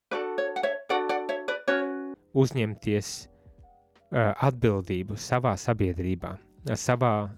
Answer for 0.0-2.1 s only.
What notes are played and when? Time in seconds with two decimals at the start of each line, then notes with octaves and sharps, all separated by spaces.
0.11 D4 F#4 A4 B4 D5
0.38 C#5
0.56 F#5
0.63 C#5 E5
0.89 D4 F#4 A4 D5 F#5
1.09 D5 F#5
1.29 C#5 E5
1.48 B4 D5
1.68 C#4 F#4 B4 C#5